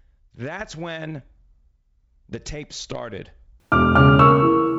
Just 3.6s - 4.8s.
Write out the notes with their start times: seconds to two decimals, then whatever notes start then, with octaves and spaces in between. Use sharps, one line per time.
3.72 E1 D6 F6
3.95 C#3 D6 F6
4.18 A#3 C#6 E6
4.42 E3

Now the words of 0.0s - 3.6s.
That's when the tape started